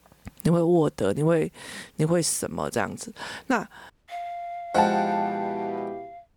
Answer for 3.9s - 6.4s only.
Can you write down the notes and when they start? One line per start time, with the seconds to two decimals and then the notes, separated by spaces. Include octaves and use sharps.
4.10 F5
4.75 B2 F3 G#3 E4 G4 F#5 G5 A5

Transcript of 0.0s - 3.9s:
你会获得，你会，你会什么这样子？那。